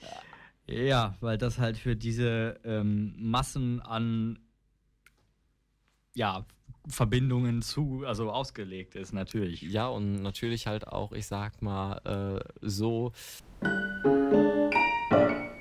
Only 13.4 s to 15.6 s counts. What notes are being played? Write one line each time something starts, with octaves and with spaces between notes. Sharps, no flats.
G3 F#6
C#3 G#4
G#3 D4
A#5 D7
A#1 D5
C#7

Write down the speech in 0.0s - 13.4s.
Ja, weil das halt für diese ähm, Massen an ja, Verbindungen zu, also ausgelegt ist, natürlich. Ja, und natürlich halt auch, ich sag mal, äh, so